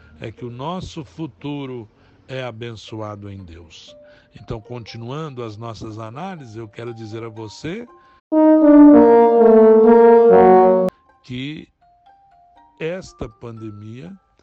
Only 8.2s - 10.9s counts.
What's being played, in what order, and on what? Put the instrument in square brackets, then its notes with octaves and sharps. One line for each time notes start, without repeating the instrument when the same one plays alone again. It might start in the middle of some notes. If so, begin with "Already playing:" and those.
[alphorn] D#4
D4
A#3
A3
A#3
F#3